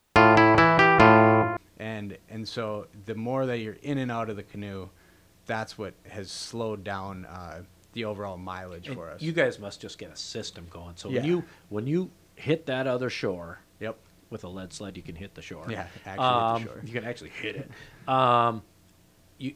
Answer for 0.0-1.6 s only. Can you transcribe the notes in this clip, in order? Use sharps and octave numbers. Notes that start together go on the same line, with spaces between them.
A2 F4
E4
E3 E4
G4
A2 F4